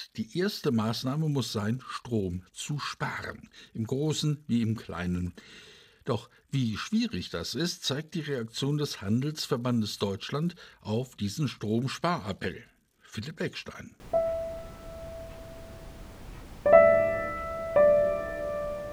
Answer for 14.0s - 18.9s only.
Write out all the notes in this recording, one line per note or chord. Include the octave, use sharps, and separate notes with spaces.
E5
D5
E5
D5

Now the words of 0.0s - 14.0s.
die erste Maßnahme muss sein, Strom zu sparen, im Großen wie im Kleinen. Doch wie schwierig das ist, zeigt die Reaktion des Handelsverbandes Deutschland auf diesen Stromsparappell. Philipp Eckstein.